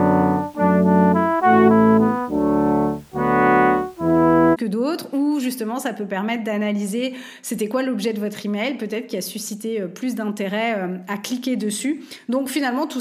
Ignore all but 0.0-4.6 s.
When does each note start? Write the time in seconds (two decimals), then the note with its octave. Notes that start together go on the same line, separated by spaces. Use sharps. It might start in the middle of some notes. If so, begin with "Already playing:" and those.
Already playing: F#2 D3 F#3 B3 D4
0.56 F#2 F#3 A3 D4
0.84 D4
1.13 E4
1.41 A1 A2 A3 F#4
1.70 E4
1.99 B3
2.28 D2 D3 F#3 A3
3.12 D2 D3 F#3 B3 F#4
3.98 E2 E3 B3 E4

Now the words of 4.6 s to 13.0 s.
que d'autres ou justement ça peut permettre d'analyser c'était quoi l'objet de votre email, peut-être qui a suscité plus d'intérêt à cliquer dessus. Donc finalement, tout